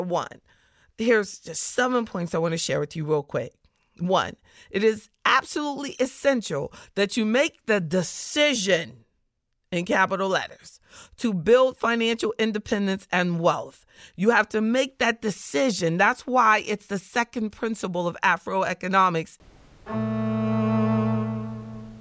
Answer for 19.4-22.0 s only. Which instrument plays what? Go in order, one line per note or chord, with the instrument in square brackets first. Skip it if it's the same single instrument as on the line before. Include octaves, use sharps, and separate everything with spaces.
[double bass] A#2 A3